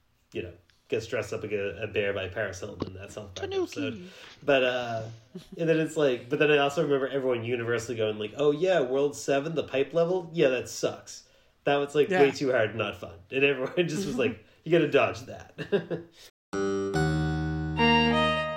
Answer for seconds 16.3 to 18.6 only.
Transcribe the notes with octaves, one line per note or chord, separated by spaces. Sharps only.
G2
D#2 F#5
A#3 A#5
D#5